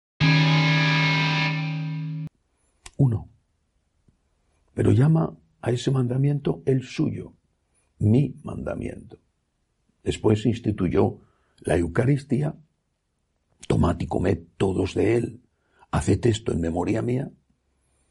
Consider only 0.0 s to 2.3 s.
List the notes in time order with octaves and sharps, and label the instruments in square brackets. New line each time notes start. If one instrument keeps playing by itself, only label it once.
[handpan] D#3 C#4 [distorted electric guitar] G3 G#4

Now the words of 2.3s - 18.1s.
Uno. Pero llama a ese mandamiento el suyo, mi mandamiento. Después instituyó la Eucaristía. Tomad y comed todos de él. Haced esto en memoria mía.